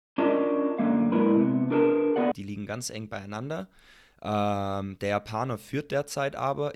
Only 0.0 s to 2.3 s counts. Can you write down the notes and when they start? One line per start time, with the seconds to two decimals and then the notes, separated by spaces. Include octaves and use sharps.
0.18 C#4 D4 F4 A#4 D#5
0.78 F#2 D3 A#3 F5
1.12 A#2 G#3 D4 E4 A#4 B4
1.36 C3 B3
1.71 D4 G#4 A#4 B4 G5 A5
2.16 A3 B3 G#4 D5 F#5